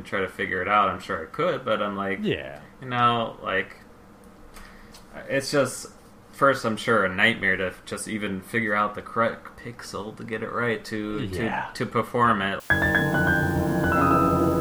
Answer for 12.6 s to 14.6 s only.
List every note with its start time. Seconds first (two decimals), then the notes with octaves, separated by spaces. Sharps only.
12.70 F#1 G#6
12.82 F#1 A6
12.95 D3 G#6
13.13 F2 F#6
13.27 F#1 G6
13.41 F#1
13.55 F#1
13.69 F2
13.83 F1 F#6
13.92 E6
13.97 C#3 D#6
14.11 E3 E6
14.26 F1
14.40 E3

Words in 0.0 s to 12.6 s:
try to figure it out, I'm sure I could. But I'm like, Yeah. you know, like it's just first I'm sure a nightmare to just even figure out the correct pixel to get it right to Yeah. to to perform it.